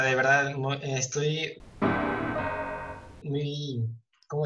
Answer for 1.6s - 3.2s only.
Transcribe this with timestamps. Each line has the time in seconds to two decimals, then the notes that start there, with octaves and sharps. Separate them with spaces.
1.82 G#1 E2 G2 A#2 E3 G3
2.35 F#1 D#5